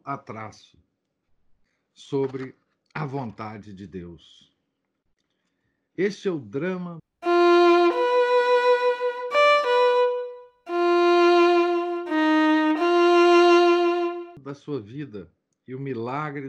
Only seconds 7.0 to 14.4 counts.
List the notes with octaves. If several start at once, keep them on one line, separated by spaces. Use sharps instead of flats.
F4
B4
D5
B4
F4
D#4
F4